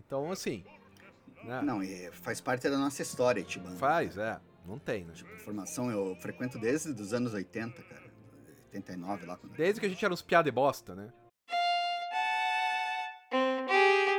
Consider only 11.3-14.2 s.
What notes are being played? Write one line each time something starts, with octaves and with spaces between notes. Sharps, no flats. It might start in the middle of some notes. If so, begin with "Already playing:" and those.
F5
F#5 A5
C4
G4 G#4